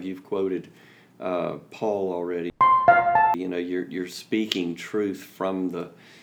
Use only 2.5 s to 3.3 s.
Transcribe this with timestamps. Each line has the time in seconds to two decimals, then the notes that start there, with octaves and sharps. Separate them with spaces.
2.61 C6
2.88 F5
3.15 A5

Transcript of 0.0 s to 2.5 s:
You've quoted uh, Paul already.